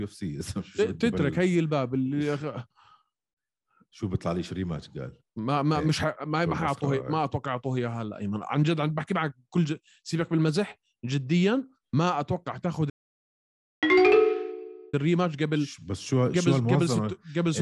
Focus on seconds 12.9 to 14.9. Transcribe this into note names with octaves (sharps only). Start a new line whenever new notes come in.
D#4
F#4
F#5
G#4
A4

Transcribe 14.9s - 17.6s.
ال rematch قبل بس شو قبل شو قبل ست قبل ست